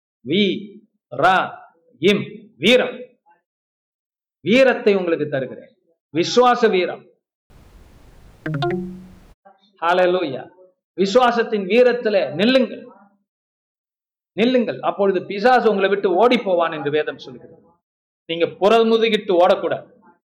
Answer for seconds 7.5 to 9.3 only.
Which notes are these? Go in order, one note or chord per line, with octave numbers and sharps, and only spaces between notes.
D#3
C#3
F4
F#3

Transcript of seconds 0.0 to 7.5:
வி ரா இம் வீரம். வீரத்தை உங்களுக்கு தருகிறேன். விசுவாச வீரம்